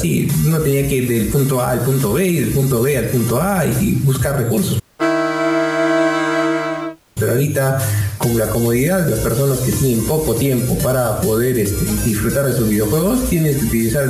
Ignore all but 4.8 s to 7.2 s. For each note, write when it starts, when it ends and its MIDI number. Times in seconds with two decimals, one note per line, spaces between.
5.01 6.88 51
5.01 6.88 64